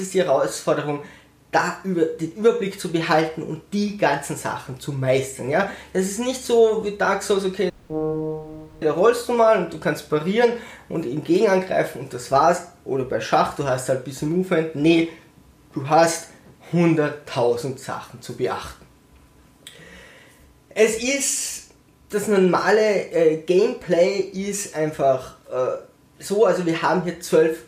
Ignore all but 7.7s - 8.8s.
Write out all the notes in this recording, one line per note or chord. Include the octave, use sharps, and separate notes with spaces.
D#3